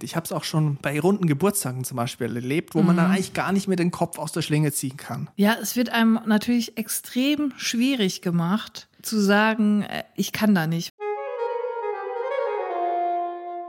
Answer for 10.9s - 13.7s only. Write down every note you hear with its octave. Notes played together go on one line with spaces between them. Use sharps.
G#4
C#5
B4
A#4
B4
A4
A#4
G#4
G4
B4
A#4
C5
C#5
A#4
G#4
F#4
F4
F4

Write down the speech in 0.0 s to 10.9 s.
Ich habe es auch schon bei runden Geburtstagen zum Beispiel erlebt, wo man dann eigentlich gar nicht mehr den Kopf aus der Schlinge ziehen kann. Ja, es wird einem natürlich extrem schwierig gemacht zu sagen, äh, ich kann da nicht,